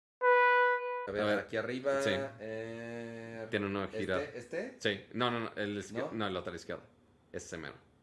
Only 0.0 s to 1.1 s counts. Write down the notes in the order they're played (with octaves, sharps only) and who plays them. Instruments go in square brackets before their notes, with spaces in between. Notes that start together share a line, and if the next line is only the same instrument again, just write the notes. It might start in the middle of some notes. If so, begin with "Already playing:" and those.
[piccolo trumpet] B4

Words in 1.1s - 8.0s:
A ver, A ver. aquí arriba. Sí. eh, Tiene uno ¿este, girado. ¿Este? Sí, no, no, no, el, ¿No? ¿No? el otro izquierdo. Ese mero.